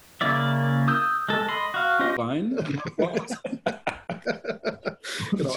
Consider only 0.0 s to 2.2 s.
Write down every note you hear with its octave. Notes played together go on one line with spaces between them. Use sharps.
C#3 A#3 E4 D5 E5
D#6 E6 G6
G#3 A4
D#5 B5 C6
F#4 F5
C#4 F4 G4 C5 D#5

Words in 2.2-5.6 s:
rein. genau.